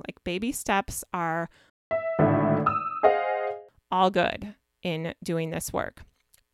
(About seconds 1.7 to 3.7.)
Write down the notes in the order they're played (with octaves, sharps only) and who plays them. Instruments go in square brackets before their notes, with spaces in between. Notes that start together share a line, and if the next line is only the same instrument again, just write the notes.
[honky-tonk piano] E5
G#1 A2 D3 A3 E5
D#6 E6
G#4 C5 D#5 F5 F#5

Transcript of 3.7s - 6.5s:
all good in doing this work.